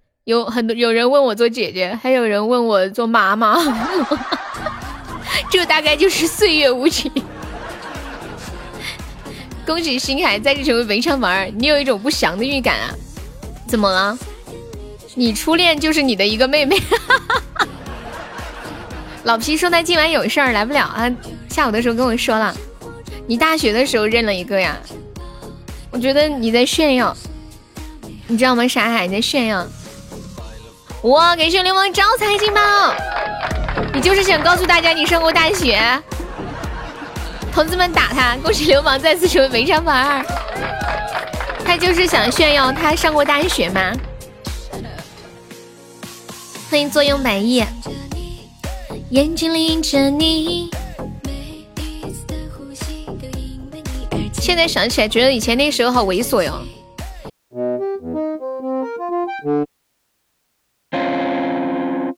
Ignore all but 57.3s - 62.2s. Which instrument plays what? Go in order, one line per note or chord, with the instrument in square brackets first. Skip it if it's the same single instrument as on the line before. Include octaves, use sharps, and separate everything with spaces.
[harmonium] B2
G4
E2
D#4
C4
C4
A#4
F4
F4
G5
D3
[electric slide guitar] C4 C#4 F4